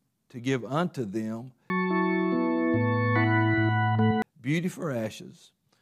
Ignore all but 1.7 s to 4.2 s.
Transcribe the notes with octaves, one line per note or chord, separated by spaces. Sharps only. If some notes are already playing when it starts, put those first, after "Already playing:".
Already playing: F#3 A5 C#6
E4
B3
A2
E4 F#5 B5
A2
A3 F#5 B5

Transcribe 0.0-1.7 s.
to give unto them